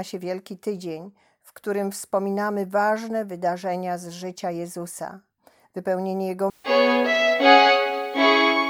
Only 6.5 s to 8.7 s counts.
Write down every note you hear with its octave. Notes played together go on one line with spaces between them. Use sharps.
B3 G#4 C#5
E5
C#4 G#4 F#5
C#4 E4 G#4 C#6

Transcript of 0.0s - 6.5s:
się Wielki Tydzień, w którym wspominamy ważne wydarzenia z życia Jezusa wypełnienie Jego